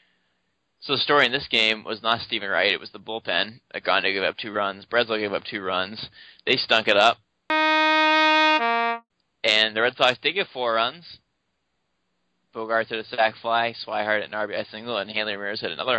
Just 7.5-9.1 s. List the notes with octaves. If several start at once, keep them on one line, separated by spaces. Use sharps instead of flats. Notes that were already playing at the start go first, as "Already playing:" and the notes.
Already playing: D#4
A#3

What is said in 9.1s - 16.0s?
and the Red Sox did get four runs. Bogart hit a sac fly, Swihart hit an RBI single, and Hanley Ramirez hit another